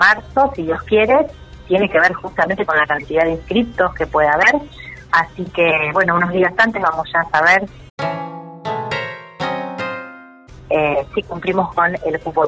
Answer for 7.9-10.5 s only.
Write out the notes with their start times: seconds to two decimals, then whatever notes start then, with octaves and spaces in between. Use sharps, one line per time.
7.99 E3 F3 C#4
8.65 B2 G#3 A3
8.91 A#4 C5 C#5 E5 A#5
9.40 F#3 C4 C#4 D#5
9.78 F4 C5 D#5